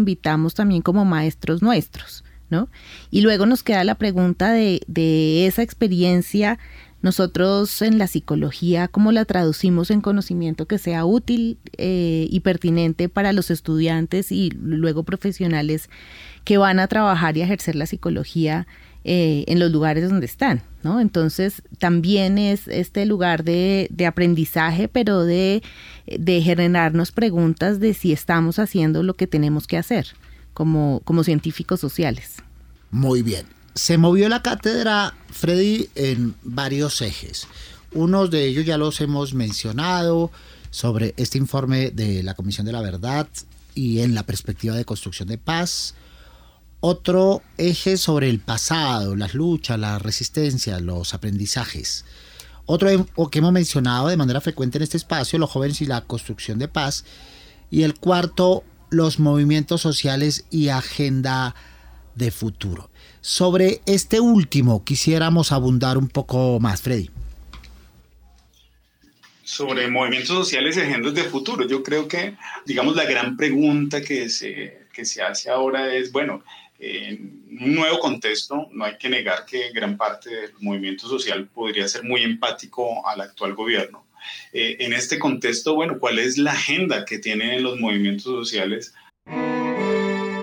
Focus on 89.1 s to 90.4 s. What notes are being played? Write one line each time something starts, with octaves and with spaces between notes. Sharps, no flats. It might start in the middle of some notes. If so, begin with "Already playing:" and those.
D#3 B3
G3 A4